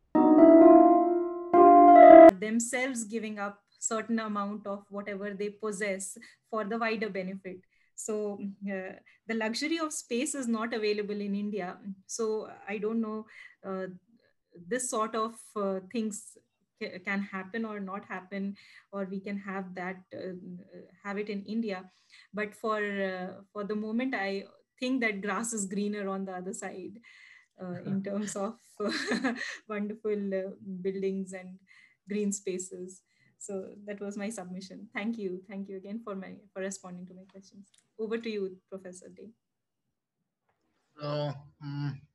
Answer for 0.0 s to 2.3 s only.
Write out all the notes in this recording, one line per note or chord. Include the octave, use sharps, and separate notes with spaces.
B3 D4 D#4 F#4 D#5
E4 E5
F4 F5
D4 F4 G4 F5
F5
E5
D#5
E4 E5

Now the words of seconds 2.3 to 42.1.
themselves giving up certain amount of whatever they possess for the wider benefit so uh, the luxury of space is not available in India. So I don't know uh, this sort of uh, things can happen or not happen or we can have that uh, have it in india but for uh, for the moment i think that grass is greener on the other side uh, in terms of wonderful buildings and green spaces so that was my submission. Thank you. Thank you again for my for responding to my questions. Over to you, Professor De. So, um,